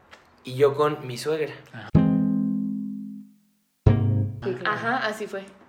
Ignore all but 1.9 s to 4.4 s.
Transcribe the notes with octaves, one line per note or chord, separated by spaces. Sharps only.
E3 G#3 B3 C4
G#2 C3 A#3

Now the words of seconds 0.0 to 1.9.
y yo con mi suegra, Ajá.